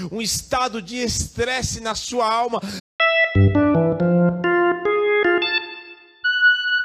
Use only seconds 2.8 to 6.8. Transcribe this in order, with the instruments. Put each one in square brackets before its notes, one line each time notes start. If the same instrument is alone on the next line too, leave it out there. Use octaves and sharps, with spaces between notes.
[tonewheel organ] E5
G2
D4
E3
F3
F4
G#4
F4
A5
[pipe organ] F#6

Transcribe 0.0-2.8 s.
um estado de estresse na sua alma